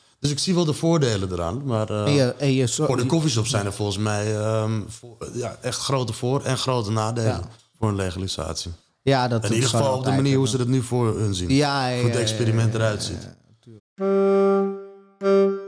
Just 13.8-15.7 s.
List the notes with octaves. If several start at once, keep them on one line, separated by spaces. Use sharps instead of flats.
G3
G3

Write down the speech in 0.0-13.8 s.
Dus ik zie wel de voordelen eraan. Maar eh, En je, en je, zo- voor de koffieshops zijn er volgens mij ehm, voor- ja, echt grote voor- en grote nadelen. Ja. Voor een legalisatie. ja, dat In ieder geval op de manier hoe ze het nu voor hun zien. Ja, ja, Hoe het experiment ja, eruit ziet.